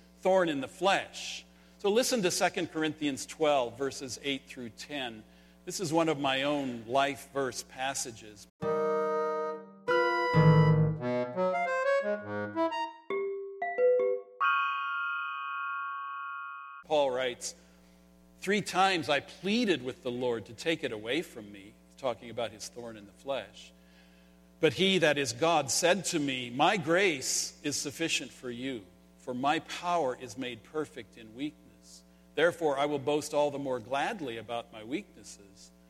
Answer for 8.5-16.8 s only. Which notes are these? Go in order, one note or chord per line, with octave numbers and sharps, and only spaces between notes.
G3 D#4 A#4
F4 B4 B5 F6
A1 D#3 A4
B2
F#3
F5
C5
C#5
G#3
G#2
E4
A#5
G4
F5
B4
G4
C#6 D#6 F6 G6 D#7 F#7